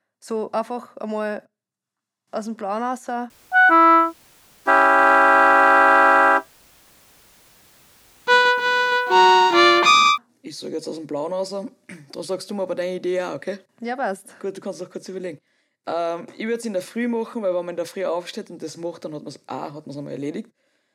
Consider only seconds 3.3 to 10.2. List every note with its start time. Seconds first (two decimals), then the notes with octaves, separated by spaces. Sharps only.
3.53 F#5
3.70 E4
4.67 C#4 E4 G4
8.28 B4
8.59 B4
9.09 F#4 A#5
9.52 F4 D5
9.84 D6 D#6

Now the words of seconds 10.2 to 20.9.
Ich sage jetzt aus dem Plan raus, da sagst du mir aber deine Idee auch, okay? Ja, passt. Gut, du kannst auch kurz überlegen. Ähm, ich würde es in der Früh machen, weil wenn man in der Früh aufsteht und das macht, dann hat man es auch, hat man es einmal erledigt.